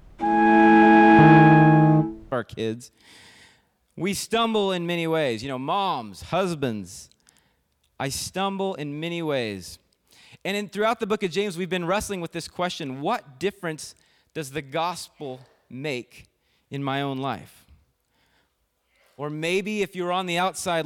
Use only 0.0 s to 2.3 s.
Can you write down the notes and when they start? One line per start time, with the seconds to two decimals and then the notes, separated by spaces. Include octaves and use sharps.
0.24 A3 E4 G#5
1.19 D#3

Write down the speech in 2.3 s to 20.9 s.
our kids. We stumble in many ways. You know, moms, husbands. I stumble in many ways. And in, throughout the book of James, we've been wrestling with this question what difference does the gospel make in my own life? Or maybe if you're on the outside